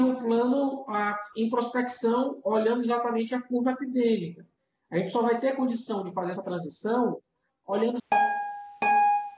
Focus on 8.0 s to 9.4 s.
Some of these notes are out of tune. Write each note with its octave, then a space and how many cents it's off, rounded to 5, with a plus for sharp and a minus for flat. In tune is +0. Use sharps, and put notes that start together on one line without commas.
G#5 -25
G#5 -15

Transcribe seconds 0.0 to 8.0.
um plano a, em prospecção olhando exatamente a curva epidêmica. A gente só vai ter condição de fazer essa transição olhando